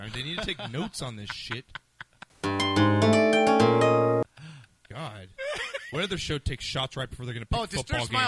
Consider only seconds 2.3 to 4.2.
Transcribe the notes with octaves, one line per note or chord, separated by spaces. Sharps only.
G2
C6
G#2
A3
D5
G5
C#4
A#2
D#5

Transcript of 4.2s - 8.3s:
God. What other show takes shots right before they're going to pick Oh, football Disturb Smile